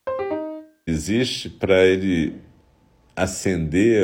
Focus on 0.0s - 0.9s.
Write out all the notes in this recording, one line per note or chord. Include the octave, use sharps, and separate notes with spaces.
C5
G4
D#4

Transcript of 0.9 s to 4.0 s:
existe para ele acender